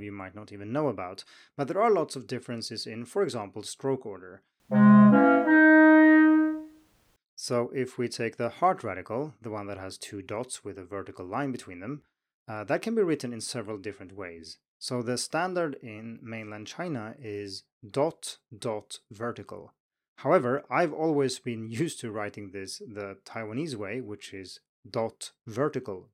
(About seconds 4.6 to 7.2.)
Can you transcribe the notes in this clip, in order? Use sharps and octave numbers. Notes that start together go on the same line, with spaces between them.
C3 G#3
E3 A#3 C#4
D#4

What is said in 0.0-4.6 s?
you might not even know about, but there are lots of differences in, for example, stroke order.